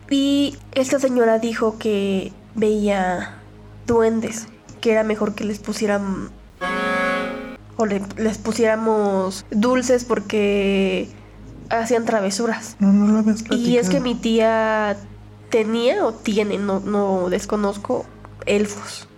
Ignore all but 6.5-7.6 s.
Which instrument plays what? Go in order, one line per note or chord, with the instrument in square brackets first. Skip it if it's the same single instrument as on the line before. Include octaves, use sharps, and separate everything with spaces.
[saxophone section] F#3 [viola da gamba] G#3 A#3 C4 [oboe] C#5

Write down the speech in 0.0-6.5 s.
Y esta señora dijo que veía duendes, que era mejor que les pusieran